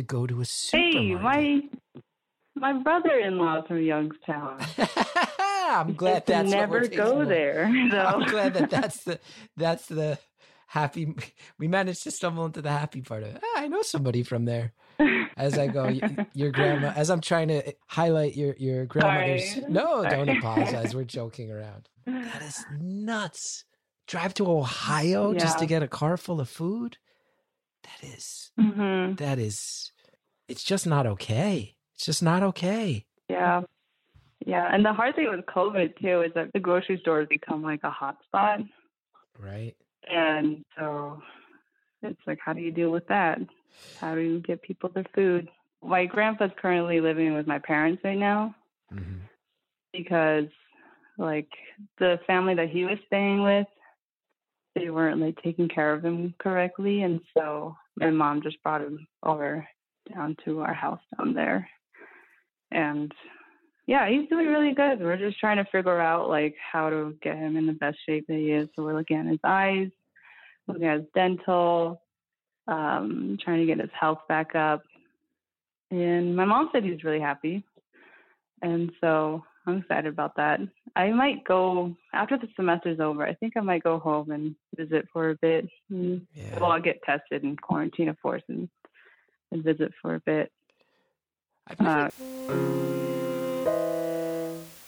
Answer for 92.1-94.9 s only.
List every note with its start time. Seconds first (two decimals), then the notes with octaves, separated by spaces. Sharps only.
92.19 C4
92.49 C#3 F3
93.66 E3 C5 D#5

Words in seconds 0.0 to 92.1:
go to a supermarket. Hey, my my brother-in-law from Youngstown. I'm glad that's never go there. So. I'm glad that that's the that's the happy. We managed to stumble into the happy part of it. Ah, I know somebody from there. As I go, your grandma. As I'm trying to highlight your your grandmother's. Sorry. No, don't apologize. We're joking around. That is nuts. Drive to Ohio yeah. just to get a car full of food. That is, mm-hmm. that is. It's just not okay. It's just not okay. Yeah. Yeah. And the hard thing with COVID too is that the grocery stores become like a hotspot. Right. And so it's like, how do you deal with that? How do you get people their food? My grandpa's currently living with my parents right now mm-hmm. because, like, the family that he was staying with, they weren't like taking care of him correctly, and so my mom just brought him over down to our house down there and yeah, he's doing really good. We're just trying to figure out like how to get him in the best shape that he is. So we're looking at his eyes, looking at his dental, um, trying to get his health back up. And my mom said he's really happy. And so I'm excited about that. I might go after the semester's over. I think I might go home and visit for a bit. Yeah. Well, I'll get tested and quarantine, of course, and, and visit for a bit. Uh,